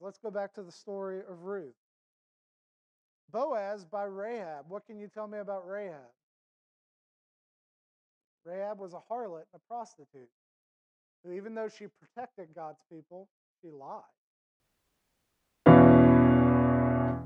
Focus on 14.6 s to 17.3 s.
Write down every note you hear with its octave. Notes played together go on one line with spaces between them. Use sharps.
E2 B2 E3 C#4 B4 F5